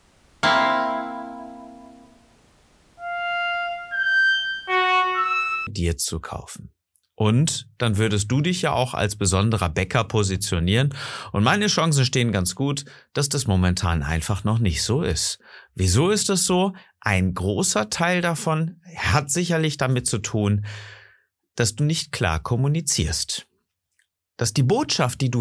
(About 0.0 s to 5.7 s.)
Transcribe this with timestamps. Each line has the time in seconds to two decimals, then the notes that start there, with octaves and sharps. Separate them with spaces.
0.43 A#3 C4 E4
3.00 F5
3.93 G6
4.69 F#4
5.17 E6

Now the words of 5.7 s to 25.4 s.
dir zu kaufen. Und dann würdest du dich ja auch als besonderer Bäcker positionieren. Und meine Chancen stehen ganz gut, dass das momentan einfach noch nicht so ist. Wieso ist das so? Ein großer Teil davon hat sicherlich damit zu tun, dass du nicht klar kommunizierst dass die Botschaft, die du